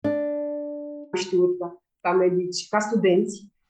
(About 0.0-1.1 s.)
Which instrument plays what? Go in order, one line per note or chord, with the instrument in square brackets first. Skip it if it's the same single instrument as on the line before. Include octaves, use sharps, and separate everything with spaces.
[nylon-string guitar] D4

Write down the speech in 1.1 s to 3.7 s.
știut ca, ca medici, ca studenți,